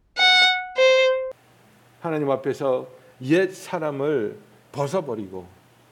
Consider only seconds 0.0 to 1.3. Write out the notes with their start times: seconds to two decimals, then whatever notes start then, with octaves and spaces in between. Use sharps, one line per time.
0.18 F#5
0.77 C5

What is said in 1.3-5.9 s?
하나님 앞에서 옛 사람을 벗어버리고